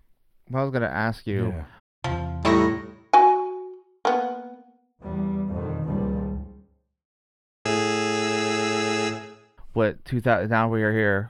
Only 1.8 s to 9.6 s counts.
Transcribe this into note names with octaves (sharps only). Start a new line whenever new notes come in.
E2 C3 F3
A2 G3 D#4 E4 C#6 A#6
F#4 G#5
A#3 B3
E2 G3
F2 B2 D3 D#3
C#2 G2 A#2 D#3 F3 G3
A2 G#4 E6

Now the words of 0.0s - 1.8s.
well, I was going to ask you yeah.